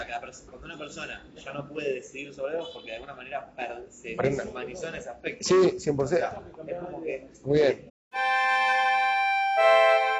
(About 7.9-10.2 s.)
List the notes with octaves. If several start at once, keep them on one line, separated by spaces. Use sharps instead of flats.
C5 G5 A5
A4 C5 E5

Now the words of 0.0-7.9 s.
o sea, perso- cuando una persona ya no puede decidir sobre algo porque de alguna manera per- se Prenda. deshumanizó en ese aspecto. Sí, O 100%. sea, es como que, Muy bien.